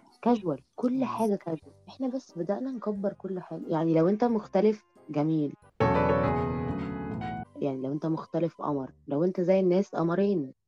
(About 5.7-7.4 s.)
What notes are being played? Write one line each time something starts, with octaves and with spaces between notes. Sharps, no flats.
E1 E2 C#3 F#3 A4 C#5
B4 D5
A4 C#5
F#1 E2 B2 G#4 B4
D2 C#3 F#3 A3
B1 A2 E3
F#5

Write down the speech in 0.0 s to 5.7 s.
كاجوال كل حاجة كاجوال إحنا بس بدأنا نكبر كل حاجة. يعني لو انت مختلف جميل.